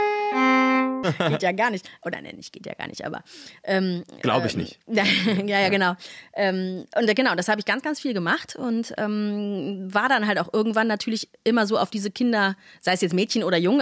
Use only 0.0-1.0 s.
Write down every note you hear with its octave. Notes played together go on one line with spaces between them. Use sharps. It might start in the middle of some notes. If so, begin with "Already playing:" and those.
Already playing: G#4
C4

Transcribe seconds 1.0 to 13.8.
geht ja gar nicht. Oder ne, nicht, geht ja gar nicht, aber ähm, Glaube ich ähm, nicht. Ja, ja, ja, genau. Ähm, und äh, genau, das habe ich ganz, ganz viel gemacht und ähm, war dann halt auch irgendwann natürlich immer so auf diese Kinder, sei es jetzt Mädchen oder Jungen,